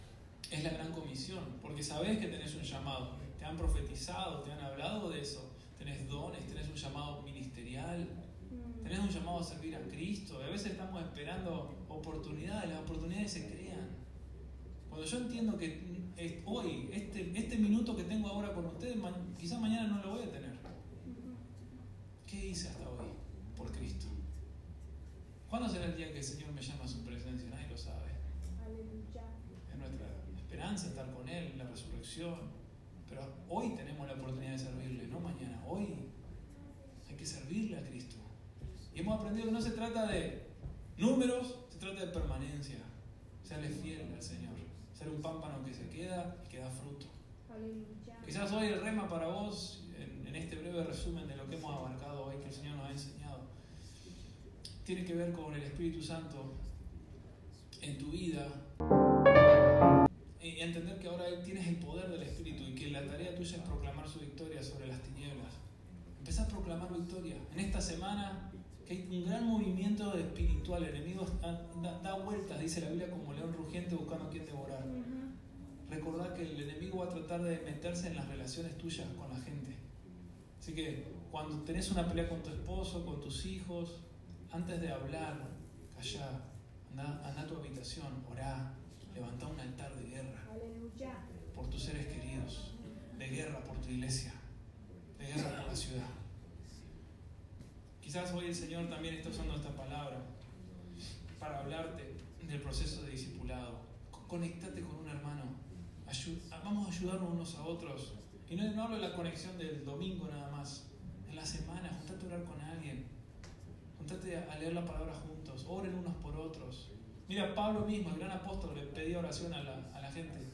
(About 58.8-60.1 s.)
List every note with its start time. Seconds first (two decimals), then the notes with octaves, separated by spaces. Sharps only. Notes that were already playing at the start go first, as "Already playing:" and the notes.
Already playing: D#2
58.90 D3 G3 C4
59.26 C#5
59.35 F1 D5
59.81 C#3 F3